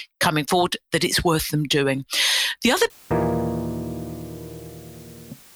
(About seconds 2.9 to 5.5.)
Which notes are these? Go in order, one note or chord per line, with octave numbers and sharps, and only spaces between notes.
D#2 A#2 E3 A#3 D#4 G#5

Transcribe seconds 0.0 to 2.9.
coming forward that it's worth them doing. The other